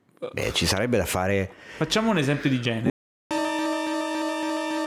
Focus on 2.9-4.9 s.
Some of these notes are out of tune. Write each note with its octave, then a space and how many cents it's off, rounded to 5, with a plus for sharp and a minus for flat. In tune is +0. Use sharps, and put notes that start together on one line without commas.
D#4 +25 D5 +0 A5 +35